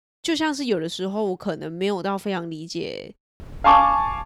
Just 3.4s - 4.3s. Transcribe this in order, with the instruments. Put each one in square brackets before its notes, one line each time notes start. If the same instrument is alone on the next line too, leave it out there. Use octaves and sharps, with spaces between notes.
[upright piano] F5 G#5 A5 C#6 D6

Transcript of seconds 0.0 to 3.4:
就像是有的时候我可能没有到非常理解